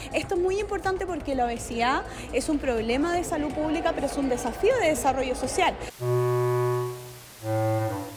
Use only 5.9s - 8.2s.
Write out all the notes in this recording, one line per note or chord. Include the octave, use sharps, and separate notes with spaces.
B2
A2
A2
G2